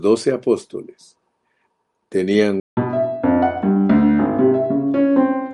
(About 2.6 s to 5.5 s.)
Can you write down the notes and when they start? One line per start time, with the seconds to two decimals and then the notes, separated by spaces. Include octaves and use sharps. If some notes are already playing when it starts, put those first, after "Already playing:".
2.77 B2
2.93 E5
3.23 F2
3.42 F#5
3.63 G2
3.89 D2
4.19 G#1
4.39 C3
4.54 E5
4.70 C#3
4.94 C#4
5.16 C4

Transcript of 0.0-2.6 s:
doce apóstoles tenían